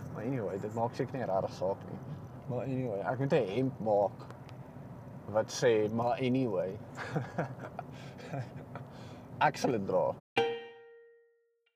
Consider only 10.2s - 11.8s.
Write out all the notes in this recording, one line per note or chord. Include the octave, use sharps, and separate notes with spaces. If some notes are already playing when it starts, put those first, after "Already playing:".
A#4 G5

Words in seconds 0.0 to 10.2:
Maar anyway, dit maak seker nie regtig saak nie. Maar anyway, ek moet 'n hemp maak wat sê maar anyway. ek sal dit dra.